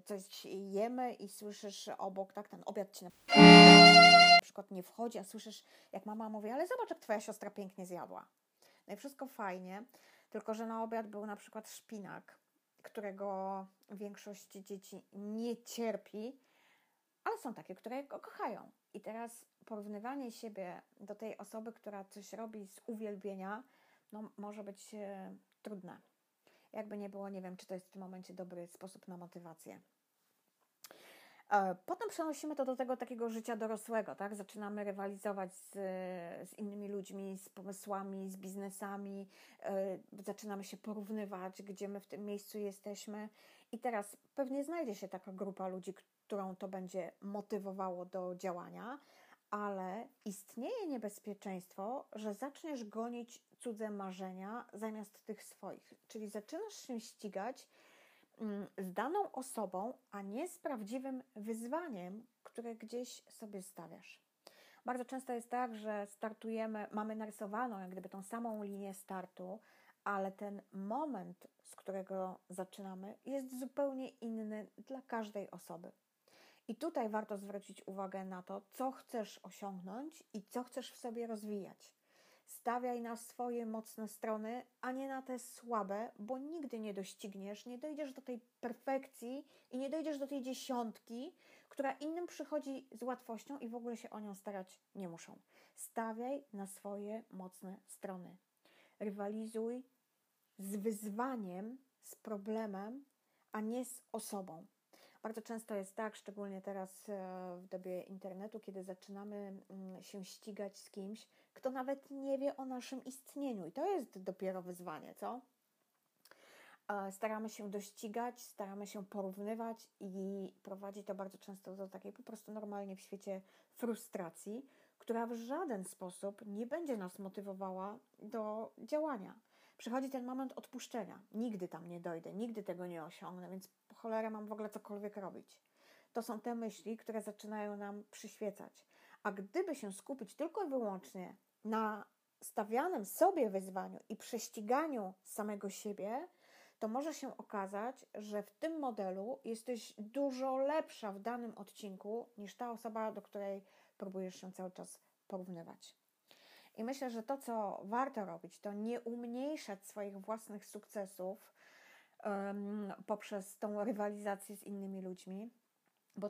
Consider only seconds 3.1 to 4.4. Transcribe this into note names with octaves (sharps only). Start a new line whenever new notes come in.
F3 G#3 D4 F5